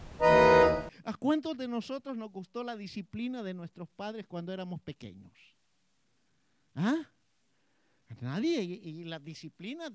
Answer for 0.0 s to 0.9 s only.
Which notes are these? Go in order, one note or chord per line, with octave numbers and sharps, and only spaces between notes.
D#2 E3 B4 D#5 A#5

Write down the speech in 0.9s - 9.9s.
¿A cuántos de nosotros nos gustó la disciplina de nuestros padres cuando éramos pequeños? ¿Ah? Nadie. Y, las disciplinas